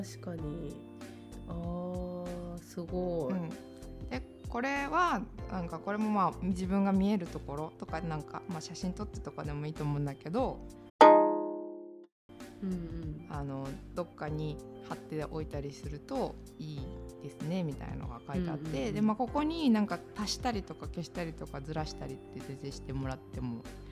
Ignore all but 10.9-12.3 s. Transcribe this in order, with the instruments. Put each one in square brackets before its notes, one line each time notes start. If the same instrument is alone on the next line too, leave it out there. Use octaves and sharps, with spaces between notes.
[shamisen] F3 G#3 D#4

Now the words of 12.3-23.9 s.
うんうん。あのどっかに貼っておいたりするといいですねみたいなのが書いてあって、うんうんうん。で、まあ、ここになんか足したりとか消したりとかずらしたりって全然してもらっても